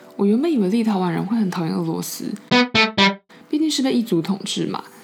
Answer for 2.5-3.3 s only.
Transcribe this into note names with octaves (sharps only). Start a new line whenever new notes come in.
B3
A3
G3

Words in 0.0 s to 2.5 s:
我原本以为立陶宛人会很讨厌俄罗斯，